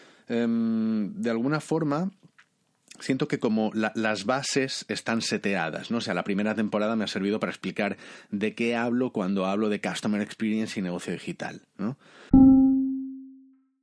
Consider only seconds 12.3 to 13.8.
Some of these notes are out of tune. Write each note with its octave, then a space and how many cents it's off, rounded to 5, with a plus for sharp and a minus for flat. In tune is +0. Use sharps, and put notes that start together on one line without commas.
C4 +30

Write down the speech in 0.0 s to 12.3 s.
Em, de alguna forma, siento que como las bases están seteadas, ¿no? O sea, la primera temporada me ha servido para explicar de qué hablo cuando hablo de Customer Experience y negocio digital, ¿no?